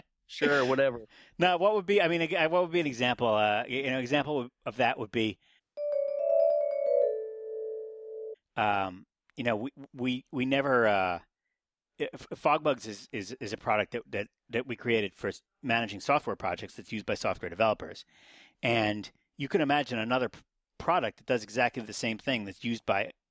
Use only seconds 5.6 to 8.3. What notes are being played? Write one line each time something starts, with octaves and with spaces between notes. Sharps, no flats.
D5
C#5
D5
E5
E5
D5
D5
C#5
C#5
B4
A4